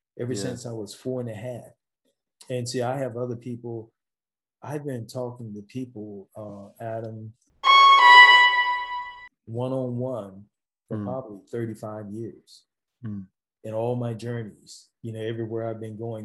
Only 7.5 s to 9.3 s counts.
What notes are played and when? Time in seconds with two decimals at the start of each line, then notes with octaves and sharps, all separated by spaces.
7.66 C#6
8.02 B5